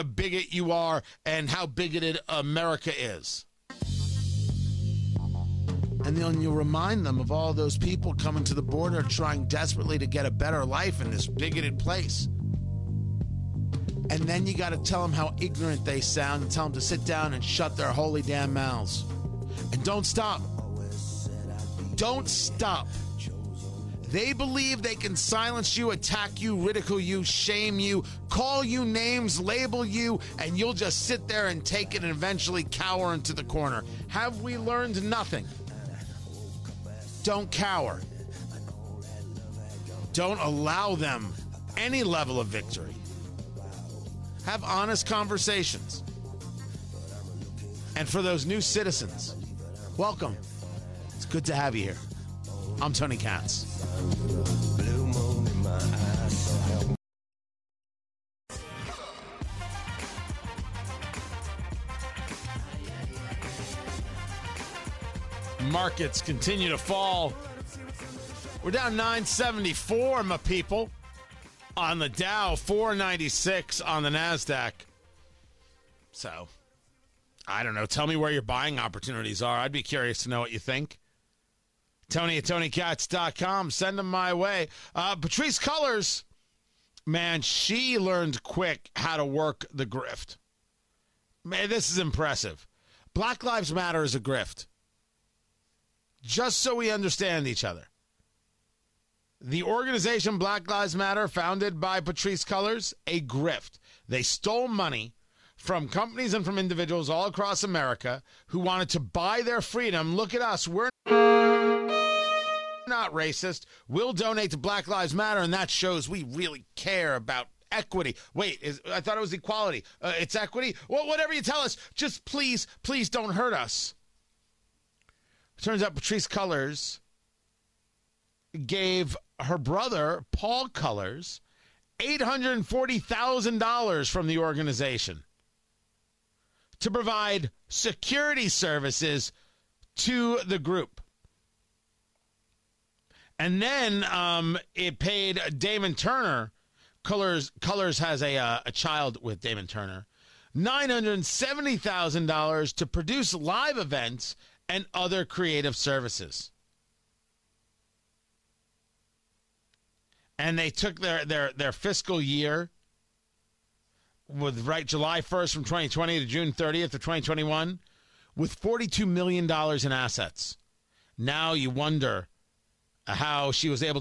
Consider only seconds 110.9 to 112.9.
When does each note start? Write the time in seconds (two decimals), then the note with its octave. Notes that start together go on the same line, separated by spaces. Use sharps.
111.06 A#3 G#4
111.89 D#5